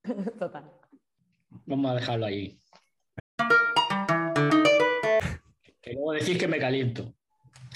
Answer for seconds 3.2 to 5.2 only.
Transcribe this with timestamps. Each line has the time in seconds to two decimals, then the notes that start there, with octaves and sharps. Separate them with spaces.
3.39 A#3
3.50 A#4
3.76 A#5
3.90 G3
4.08 E3
4.36 D3
4.51 D#4
4.65 D5
4.80 B4
5.03 A3